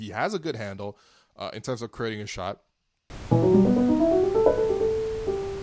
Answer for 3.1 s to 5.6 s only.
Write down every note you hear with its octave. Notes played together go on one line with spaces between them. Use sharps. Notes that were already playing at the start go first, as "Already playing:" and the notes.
E3
F#3
G3
B3
B3
D#4
E4
F#4
G4
A4
B4
A4
G4
A4
G4